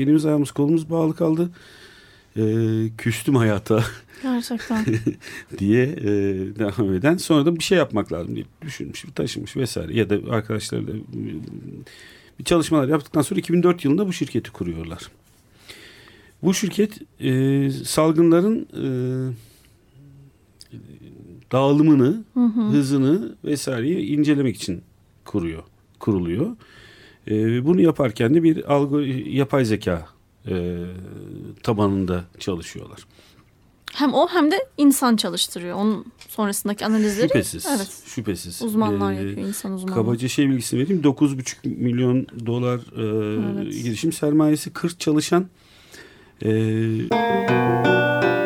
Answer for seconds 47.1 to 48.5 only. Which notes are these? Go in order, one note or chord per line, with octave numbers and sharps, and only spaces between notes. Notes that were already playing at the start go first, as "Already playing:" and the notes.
A3 A#3
G3
B2 F#3
F3
F#3 D4
F3 G3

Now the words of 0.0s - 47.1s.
Elimiz ayağımız kolumuz bağlı kaldı. E, küstüm hayata Gerçekten. diye e, devam eden. Sonra da bir şey yapmak lazım diye düşünmüş, taşımış vesaire. Ya da arkadaşlarıyla e, bir çalışmalar yaptıktan sonra 2004 yılında bu şirketi kuruyorlar. Bu şirket e, salgınların e, dağılımını Hı hı. hızını vesaireyi incelemek için kuruyor, kuruluyor. Ee, bunu yaparken de bir algı yapay zeka e, tabanında çalışıyorlar. Hem o hem de insan çalıştırıyor. Onun sonrasındaki analizleri. Şüphesiz. Evet. Şüphesiz. Uzmanlar Ee, yapıyor. insan uzmanları. Kabaca şey bilgisini vereyim. 9,5 milyon dolar e, Evet. girişim sermayesi, 40 çalışan, e,